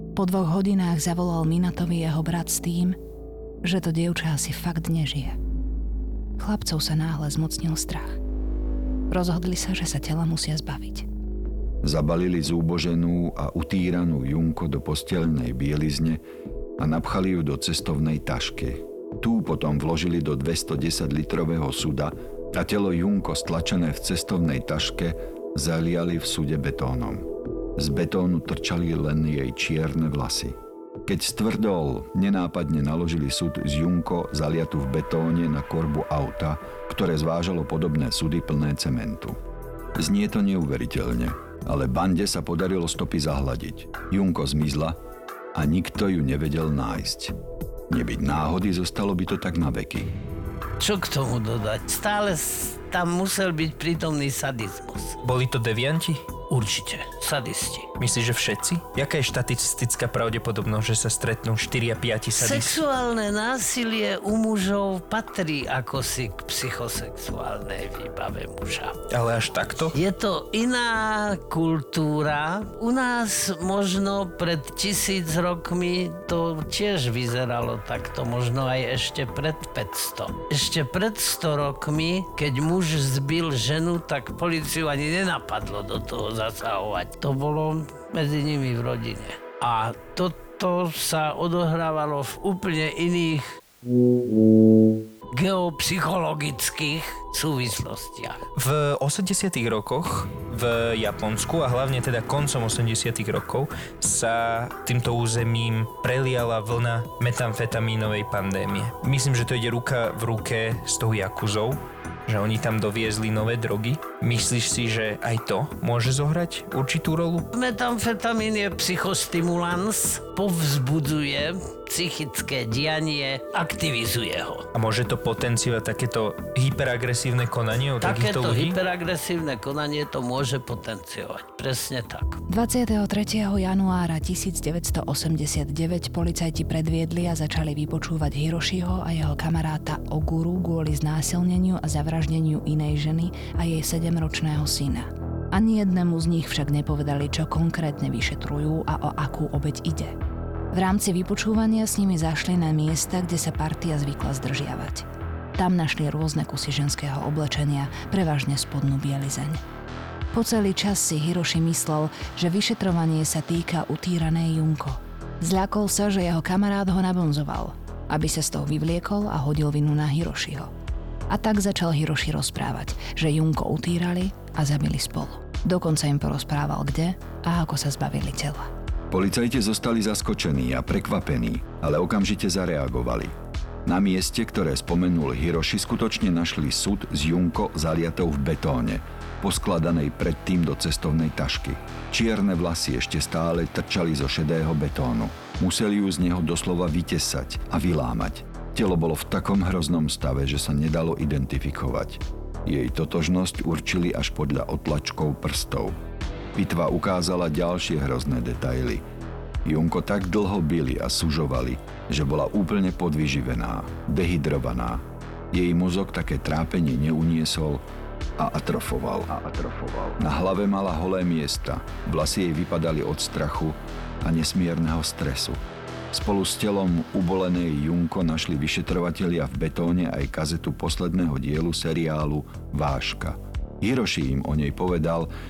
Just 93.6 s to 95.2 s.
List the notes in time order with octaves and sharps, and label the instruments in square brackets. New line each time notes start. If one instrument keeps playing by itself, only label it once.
[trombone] B2
A2